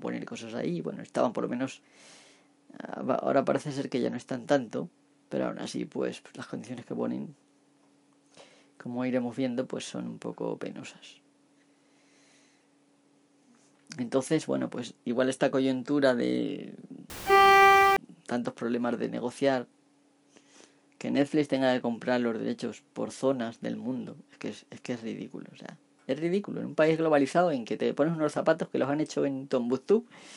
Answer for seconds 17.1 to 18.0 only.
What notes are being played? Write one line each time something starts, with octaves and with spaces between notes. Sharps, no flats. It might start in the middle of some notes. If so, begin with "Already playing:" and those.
G4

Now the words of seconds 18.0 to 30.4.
tantos problemas de negociar, que Netflix tenga que comprar los derechos por zonas del mundo, es que es, que es ridículo, o sea, es ridículo en un país globalizado en que te pones unos zapatos que los han hecho en Tombuctú,